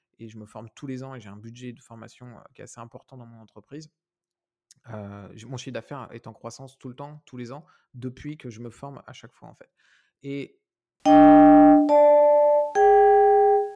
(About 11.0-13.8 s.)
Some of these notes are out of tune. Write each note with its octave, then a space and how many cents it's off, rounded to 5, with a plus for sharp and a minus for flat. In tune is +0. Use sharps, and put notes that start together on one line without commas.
D4 +0 D#5 +0 G5 +0
D5 +5 A5 -10
G#4 -10 G5 +0